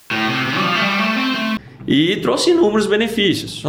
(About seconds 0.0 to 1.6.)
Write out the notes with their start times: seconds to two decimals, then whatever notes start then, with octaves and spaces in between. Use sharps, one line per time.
0.11 A2
0.29 C3
0.47 C3
0.57 G3
0.64 F3
0.75 A3
0.82 G3
0.99 A3
1.16 C4
1.34 A3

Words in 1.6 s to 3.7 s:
e trouxe inúmeros benefícios.